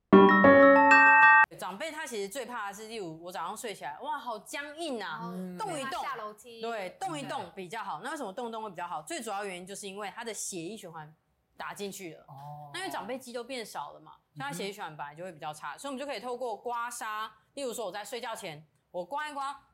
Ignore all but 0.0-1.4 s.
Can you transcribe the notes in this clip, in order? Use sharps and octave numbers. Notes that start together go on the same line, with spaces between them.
G3 C#6
E6 A#6
C#4 C#6
E6 A#6
A5
D6 G6 A#6 E7
A5
D6 G6 A#6 E7